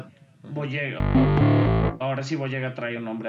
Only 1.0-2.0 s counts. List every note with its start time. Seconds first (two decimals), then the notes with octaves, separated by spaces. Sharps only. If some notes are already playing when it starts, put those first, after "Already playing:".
Already playing: G1
1.15 D3 C4
1.40 A2 D4
1.66 A1